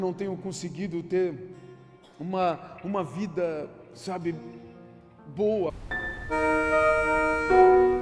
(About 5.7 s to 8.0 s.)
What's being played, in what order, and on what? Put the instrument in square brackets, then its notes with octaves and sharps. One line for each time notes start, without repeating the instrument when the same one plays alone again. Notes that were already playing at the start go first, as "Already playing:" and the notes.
[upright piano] A6
[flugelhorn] D#4 [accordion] A#4
[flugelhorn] D#5
D#4
[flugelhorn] B3 [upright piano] F#4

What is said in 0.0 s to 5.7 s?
não tenho conseguido ter uma, uma vida, sabe, boa,